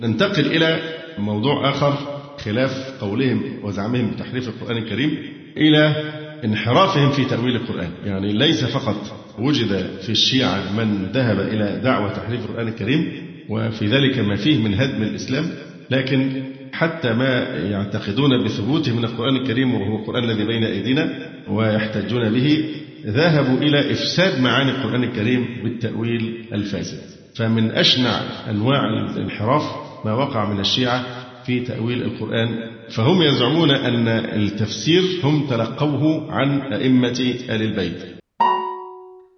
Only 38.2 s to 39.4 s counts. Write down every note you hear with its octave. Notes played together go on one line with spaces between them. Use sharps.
F#4 A#5 B5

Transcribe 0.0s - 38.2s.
ننتقل إلى موضوع آخر خلاف قولهم وزعمهم بتحريف القرآن الكريم إلى انحرافهم في تأويل القرآن. يعني ليس فقط وجد في الشيعة من ذهب إلى دعوة تحريف القرآن الكريم وفي ذلك ما فيه من هدم الإسلام لكن حتى ما يعتقدون بثبوته من القرآن الكريم وهو القرآن الذي بين أيدينا ويحتجون به ذهبوا إلى إفساد معاني القرآن الكريم بالتأويل الفاسد. فمن أشنع أنواع الانحراف ما وقع من الشيعة في تأويل القرآن فهم يزعمون أن التفسير هم تلقوه عن أئمة آل البيت